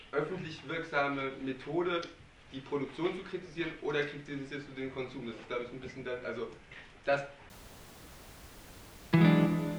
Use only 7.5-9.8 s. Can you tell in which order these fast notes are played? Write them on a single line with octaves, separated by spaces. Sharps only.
E3 F#3 G#3 D4